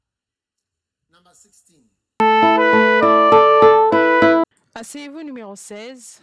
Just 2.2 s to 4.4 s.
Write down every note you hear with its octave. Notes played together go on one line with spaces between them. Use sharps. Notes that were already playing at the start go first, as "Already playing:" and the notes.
Already playing: A3 A4
E4
B4
A3
E4 D5
A4
A4
E4 B4
E4